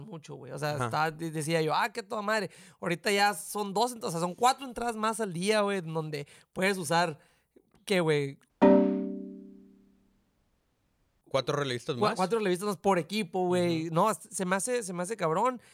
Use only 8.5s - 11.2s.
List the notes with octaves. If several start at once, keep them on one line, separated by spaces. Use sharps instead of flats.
G3 A#3 C4 D4 G4 D5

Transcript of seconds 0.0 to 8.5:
mucho, güey. O sea, decía yo, ah, qué toda madre. Ahorita ya son dos, o sea, son cuatro entradas más al día, güey, donde puedes usar, ¿qué, güey?